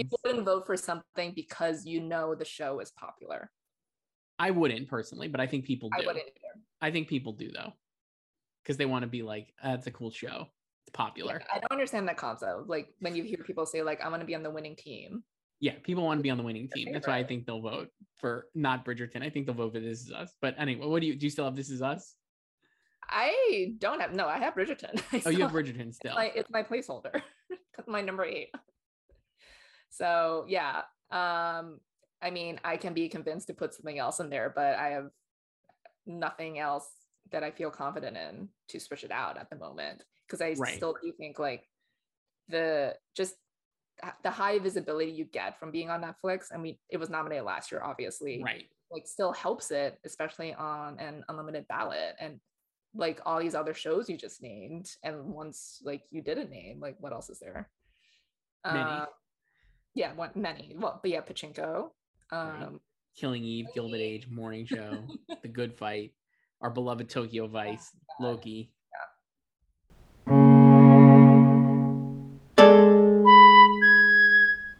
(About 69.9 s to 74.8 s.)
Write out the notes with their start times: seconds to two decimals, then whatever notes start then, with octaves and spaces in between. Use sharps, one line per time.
70.29 C#3 A#3
72.58 G#3 A4 D5
73.25 B5
73.82 G#6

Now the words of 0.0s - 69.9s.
you wouldn't vote for something because you know the show is popular. I wouldn't personally, but I think people do. I wouldn't either. I think people do though. Because they want to be like, that's a cool show. It's popular. I don't understand that concept. Like when you hear people say, like, I'm gonna be on the winning team. Yeah, people want to be on the winning team. That's why I think they'll vote for not Bridgerton. I think they'll vote for This Is Us. But anyway, what do you do? You still have This Is Us? I don't have no, I have Bridgerton. I Oh, you have Bridgerton still. my it's my placeholder my number eight so yeah um i mean i can be convinced to put something else in there but i have nothing else that i feel confident in to switch it out at the moment because i Right. still do think like the just the high visibility you get from being on netflix i mean it was nominated last year obviously right. like still helps it, especially on an unlimited ballot and like all these other shows you just named and once like you didn't name like what else is there Many. Uh, yeah one many well but yeah pachinko Right. um Killing Eve, Gilded Age, Morning Show, The Good Fight, our beloved Tokyo Vice, Loki. Yeah.